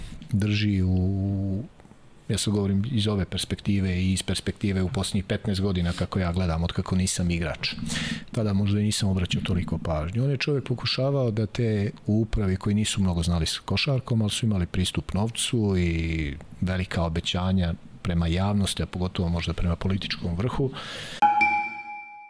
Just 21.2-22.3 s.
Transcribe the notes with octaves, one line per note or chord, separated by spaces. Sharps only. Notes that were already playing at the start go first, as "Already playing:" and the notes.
G#5
D7